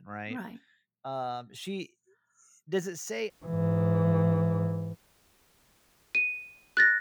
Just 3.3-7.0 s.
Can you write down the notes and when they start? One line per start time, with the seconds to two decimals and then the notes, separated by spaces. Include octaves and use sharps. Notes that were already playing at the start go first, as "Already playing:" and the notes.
3.45 G#2 E3
6.15 D#7
6.77 F#6 A6 A#6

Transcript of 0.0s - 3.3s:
right? right. Um, she does it say,